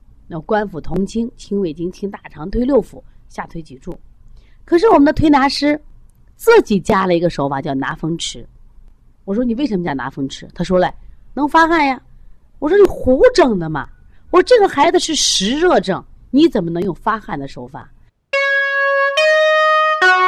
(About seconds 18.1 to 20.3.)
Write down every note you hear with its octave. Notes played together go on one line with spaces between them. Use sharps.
C#5
D#5
F#4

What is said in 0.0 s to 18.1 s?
那官府同清，清胃经，清大肠，推六腑，下推脊柱，可是我们的推拿师。自己加了一个手法叫拿风池，我说你为什么加拿风池？他说嘞，能发汗呀。我说你胡整的嘛。我说这个孩子是实热症，你怎么能用发汗的手法？